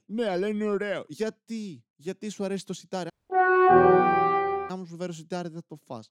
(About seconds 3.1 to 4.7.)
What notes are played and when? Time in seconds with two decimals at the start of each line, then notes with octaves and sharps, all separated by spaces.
3.32 F#4
3.69 E2 B2 F#3 G4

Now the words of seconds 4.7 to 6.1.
Άμα σου φέρω σιτάρι, δεν θα το φά.